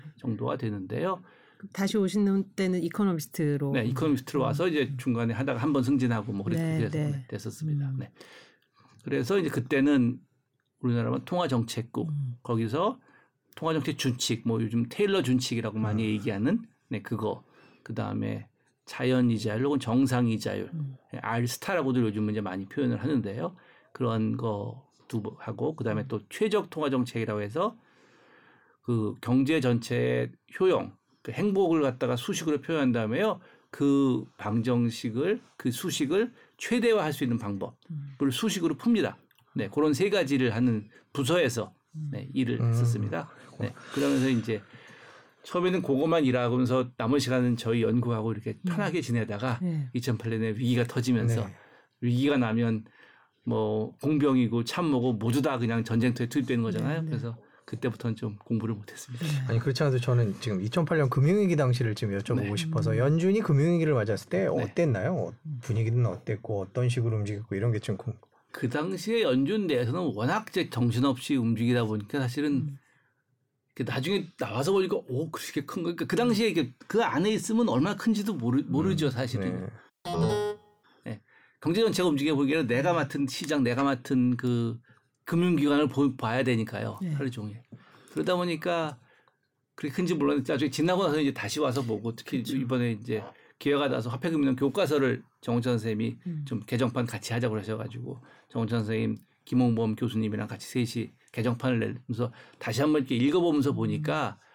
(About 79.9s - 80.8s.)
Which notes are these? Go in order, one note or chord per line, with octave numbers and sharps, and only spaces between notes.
F3
E2
A2
G#3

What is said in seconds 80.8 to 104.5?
네. 경제 전체가 움직여 보기에는 내가 맡은 시장, 내가 맡은 그 금융기관을 보, 봐야 되니까요. 네. 하루 종일. 그러다 보니까 그렇게 큰지 몰랐는데 나중에 지나고 나서 이제 다시 와서 보고 특히 이번에 이제 기회가 나서 화폐금융 교과서를 정원천 선생님이 좀 개정판 같이 하자고 그러셔가지고 정원천 선생님, 김홍범 교수님이랑 같이 셋이 개정판을 내면서 다시 한번 이렇게 읽어보면서 보니까